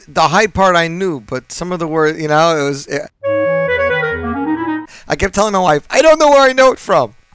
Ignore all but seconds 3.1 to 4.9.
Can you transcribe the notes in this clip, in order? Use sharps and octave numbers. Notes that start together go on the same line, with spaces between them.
G#2 C#5
E3
E2 B4
C#5
D#3 B4
A#4
E2
A#3
D#3 C#4
D#4
A#2 E4
D#4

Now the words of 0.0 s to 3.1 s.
the high part I knew, but some of the words, you know, it was.